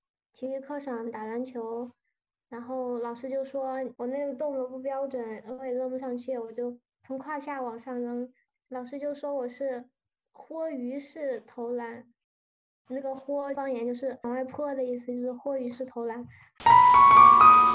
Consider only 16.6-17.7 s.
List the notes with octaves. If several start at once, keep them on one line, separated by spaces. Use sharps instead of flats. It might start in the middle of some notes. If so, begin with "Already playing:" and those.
A#5
B5
C#6
C#6
D6
D#6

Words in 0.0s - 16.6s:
体育课上打篮球，然后老师就说我那个动作不标准，我也扔不上去，我就从胯下往上扔，老师就说我是豁鱼式投篮，那个豁方言就是往外泼的意思，就是豁鱼式投篮。